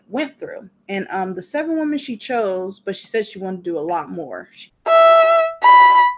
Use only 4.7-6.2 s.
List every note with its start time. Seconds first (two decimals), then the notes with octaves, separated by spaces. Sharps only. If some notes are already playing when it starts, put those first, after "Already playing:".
4.87 E5
5.63 B5